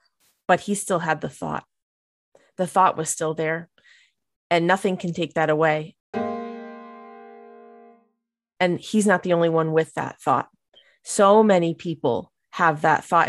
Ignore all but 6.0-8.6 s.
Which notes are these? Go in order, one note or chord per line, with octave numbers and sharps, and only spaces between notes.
G#3 A#3 G4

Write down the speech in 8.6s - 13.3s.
And he's not the only one with that thought. So many people have that thought.